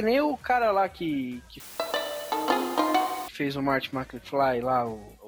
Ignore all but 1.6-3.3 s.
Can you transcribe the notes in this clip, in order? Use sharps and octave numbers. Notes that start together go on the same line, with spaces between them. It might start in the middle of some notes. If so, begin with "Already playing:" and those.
E5
D5 E5
D#3 A4
C4 F4 G#4
D#4 F4
F#4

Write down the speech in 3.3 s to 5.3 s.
fez o Marty McFly lá, o.